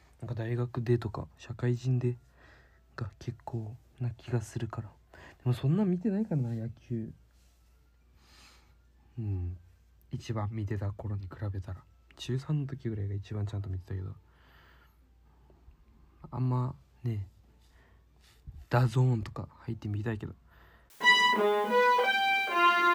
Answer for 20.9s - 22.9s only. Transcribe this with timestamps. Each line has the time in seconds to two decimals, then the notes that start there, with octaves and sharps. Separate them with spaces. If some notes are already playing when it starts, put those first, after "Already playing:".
21.04 B5
21.40 G#3
21.71 B4
22.04 G5
22.53 F4